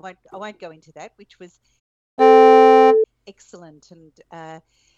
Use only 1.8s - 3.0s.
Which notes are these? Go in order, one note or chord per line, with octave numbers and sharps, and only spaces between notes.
C4 A4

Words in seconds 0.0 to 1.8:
won't I won't go into that, which was